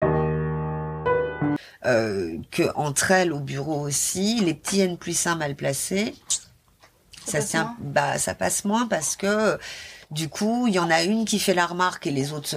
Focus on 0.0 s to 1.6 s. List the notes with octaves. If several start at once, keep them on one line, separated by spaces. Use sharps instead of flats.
D#2 D#3 D#5
B4
D3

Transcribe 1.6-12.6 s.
euh, que entre elles au bureau aussi, les petits N plus 1 mal placés, Ça ça, passe bah, ça passe moins parce que du coup, il y en a une qui fait la remarque et les autres se